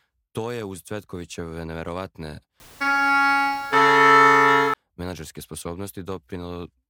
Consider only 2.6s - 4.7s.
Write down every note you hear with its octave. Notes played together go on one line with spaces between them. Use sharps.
C#4
C#3 A4